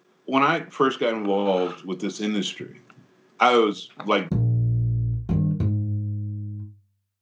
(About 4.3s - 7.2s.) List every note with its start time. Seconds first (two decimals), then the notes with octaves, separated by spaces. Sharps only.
4.32 A#1
5.29 G2 D#3
5.60 G#2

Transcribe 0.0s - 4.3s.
when I first got involved with this industry, I was like